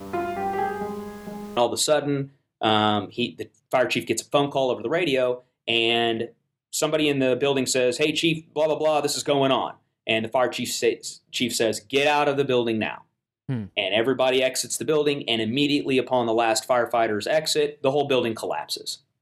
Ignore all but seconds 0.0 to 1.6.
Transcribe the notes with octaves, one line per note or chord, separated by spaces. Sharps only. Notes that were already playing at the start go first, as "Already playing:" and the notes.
Already playing: G2
F4
G2 G4
G4
G#4
G#3
G#3